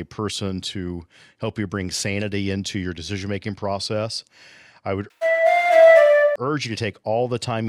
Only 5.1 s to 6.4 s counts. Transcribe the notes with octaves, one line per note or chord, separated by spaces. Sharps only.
E5
F5
E5
D5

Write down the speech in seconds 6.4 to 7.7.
urge you to take all the time